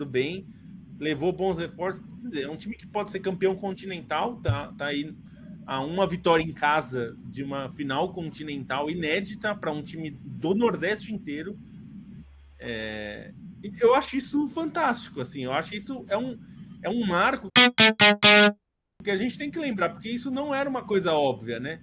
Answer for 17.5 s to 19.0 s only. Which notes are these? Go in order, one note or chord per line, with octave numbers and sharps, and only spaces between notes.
B3
A3
G#3
G#3